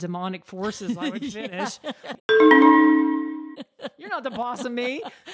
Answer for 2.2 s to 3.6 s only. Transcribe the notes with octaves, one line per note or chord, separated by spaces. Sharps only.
A4
D#4
C#4
D#4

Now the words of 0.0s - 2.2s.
demonic forces, I would finish.